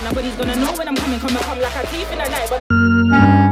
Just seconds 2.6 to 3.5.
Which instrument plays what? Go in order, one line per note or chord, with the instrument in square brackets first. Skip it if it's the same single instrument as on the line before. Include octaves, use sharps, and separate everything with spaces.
[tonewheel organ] F#2 A#3 F6
[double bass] G2 [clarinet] C#4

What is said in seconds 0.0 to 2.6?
Nobody's gonna know when I'm coming, coming, come like a thief in the night, but